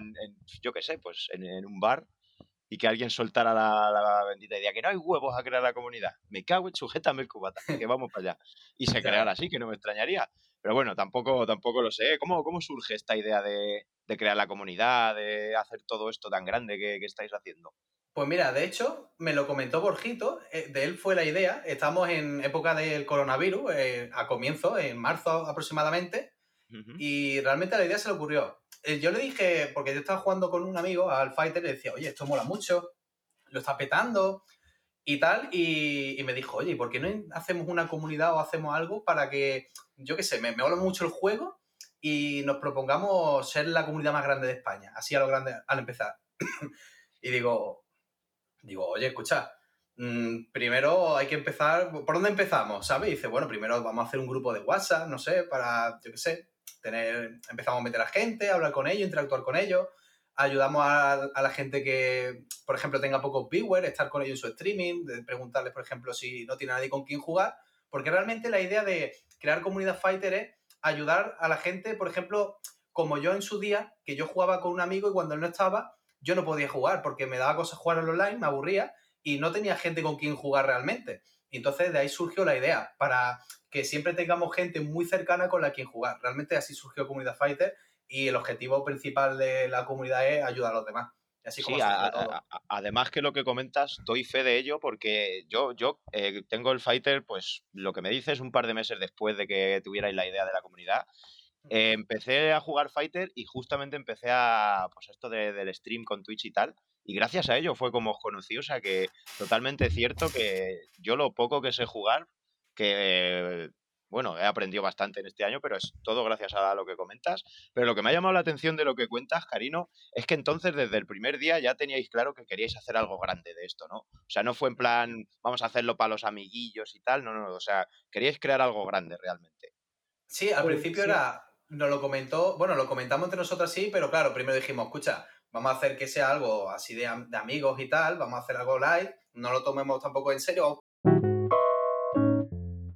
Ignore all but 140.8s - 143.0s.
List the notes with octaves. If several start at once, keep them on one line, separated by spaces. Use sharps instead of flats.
A#2 D#3 F#3 E4 F#4 G4
G#2 F#4
B4 D#5 E5 C6 C#6
A2 C#4 D#4 C#5
F2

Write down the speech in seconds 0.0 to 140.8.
en, yo qué sé, pues en, un bar y que alguien soltara la, bendita idea que no hay huevos a crear la comunidad. Me cago en sujétame el cubata, que vamos para allá. Y se creara así, que no me extrañaría. Pero bueno, tampoco, tampoco lo sé. ¿Cómo, cómo surge esta idea de, crear la comunidad, de hacer todo esto tan grande que estáis haciendo? Pues mira, de hecho, me lo comentó Borjito, eh, de él fue la idea. Estamos en época del coronavirus, eh, a comienzo, en marzo aproximadamente, y realmente la idea se le ocurrió. Eh, yo le dije, porque yo estaba jugando con un amigo al Fighter, le decía, oye, esto mola mucho, lo está petando y tal, y, me dijo, oye, ¿por qué no hacemos una comunidad o hacemos algo para que, yo qué sé, me, me mola mucho el juego y nos propongamos ser la comunidad más grande de España, así a lo grande al empezar? y digo, digo, oye, escucha, mm, primero hay que empezar, ¿por dónde empezamos? ¿Sabes? Dice, bueno, primero vamos a hacer un grupo de WhatsApp, no sé, para, yo qué sé, tener, empezamos a meter a gente, hablar con ellos, interactuar con ellos, ayudamos a, la gente que, por ejemplo, tenga pocos viewers, estar con ellos en su streaming, preguntarles, por ejemplo, si no tiene nadie con quien jugar, porque realmente la idea de crear comunidad fighter es ayudar a la gente, por ejemplo, como yo en su día, que yo jugaba con un amigo y cuando él no estaba, yo no podía jugar porque me daba cosas jugar online, me aburría y no tenía gente con quien jugar realmente. Y entonces de ahí surgió la idea, para que siempre tengamos gente muy cercana con la quien jugar. Realmente así surgió Comunidad Fighter y el objetivo principal de la comunidad es ayudar a los demás. Así sí, además que lo que comentas, doy fe de ello porque yo, yo eh, tengo el Fighter, pues lo que me dices un par de meses después de que tuvierais la idea de la comunidad eh, empecé a jugar Fighter y justamente empecé a, pues esto del stream con Twitch y tal. Y gracias a ello fue como os conocí, o sea que totalmente cierto que yo lo poco que sé jugar, que bueno, he aprendido bastante en este año, pero es todo gracias a lo que comentas. Pero lo que me ha llamado la atención de lo que cuentas, Karino, es que entonces desde el primer día ya teníais claro que queríais hacer algo grande de esto, ¿no? O sea, no fue en plan, vamos a hacerlo para los amiguillos y tal, no, no, o sea, queríais crear algo grande realmente. Sí, al pues principio era nos lo comentó, bueno, lo comentamos entre nosotros sí, pero claro, primero dijimos, escucha, vamos a hacer que sea algo así de, amigos y tal, vamos a hacer algo live, no lo tomemos tampoco en serio, vamos